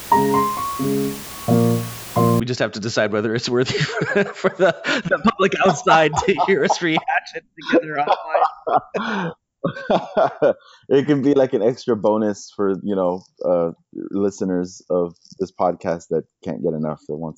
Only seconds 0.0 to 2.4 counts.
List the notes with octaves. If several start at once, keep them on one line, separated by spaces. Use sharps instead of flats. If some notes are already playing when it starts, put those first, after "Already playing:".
C#3 G#3 A#5
C6
C#6
C#3 G#3
A#2 F3 A#3
A#2 F3 A#3 C6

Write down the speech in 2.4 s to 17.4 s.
We just have to decide whether it's worthy for the, the public outside to hear us it together online. it can be like an extra bonus for you know uh, listeners of this podcast that can't get enough that want